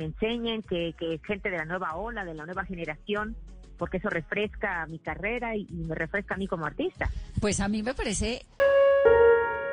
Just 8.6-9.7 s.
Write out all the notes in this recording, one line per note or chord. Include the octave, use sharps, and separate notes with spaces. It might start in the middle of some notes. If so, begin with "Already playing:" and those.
Already playing: C#5
A#4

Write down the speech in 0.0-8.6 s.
me enseñen, que, que gente de la nueva ola, de la nueva generación, porque eso refresca mi carrera y, y me refresca a mí como artista. Pues a mí me parece